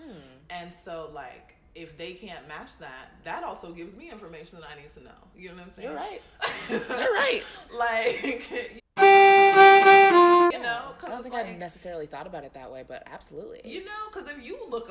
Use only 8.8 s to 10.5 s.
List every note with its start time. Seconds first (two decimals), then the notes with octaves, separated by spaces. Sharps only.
8.98 G4
9.55 G4
9.84 G4
10.12 F4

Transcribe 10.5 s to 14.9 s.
yeah. know, I don't think like, I've necessarily thought about it that way, but absolutely. You know, because if you look